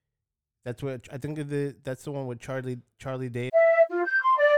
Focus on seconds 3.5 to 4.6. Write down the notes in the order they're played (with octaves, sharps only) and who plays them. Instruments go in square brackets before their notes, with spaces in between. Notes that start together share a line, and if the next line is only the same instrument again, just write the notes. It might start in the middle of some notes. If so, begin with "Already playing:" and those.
[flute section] E5
F4
G6
C6
D5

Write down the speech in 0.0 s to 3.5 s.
That's what I think the that's the one with Charlie Charlie Day.